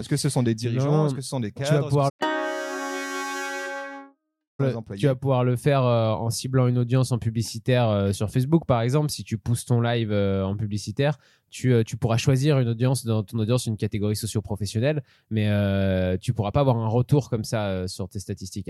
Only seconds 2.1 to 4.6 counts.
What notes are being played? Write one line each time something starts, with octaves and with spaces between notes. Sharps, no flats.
C#4 D#4 F#4 G4